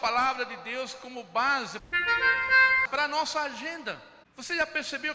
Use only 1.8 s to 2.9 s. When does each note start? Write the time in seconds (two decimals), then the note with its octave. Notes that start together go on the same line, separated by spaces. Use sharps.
1.93 F4
2.07 A#4
2.21 C5
2.50 C5